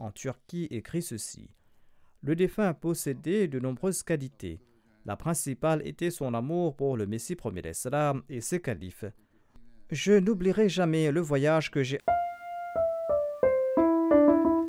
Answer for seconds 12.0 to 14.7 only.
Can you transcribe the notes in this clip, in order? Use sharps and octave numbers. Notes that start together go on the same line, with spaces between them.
F5
E5
D5
C5
E4
D4
E4
E4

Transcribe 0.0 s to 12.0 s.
en Turquie, écrit ceci. Le défunt possédait de nombreuses qualités. La principale était son amour pour le Messie premier d'Islam et ses califes. Je n'oublierai jamais le voyage que j'ai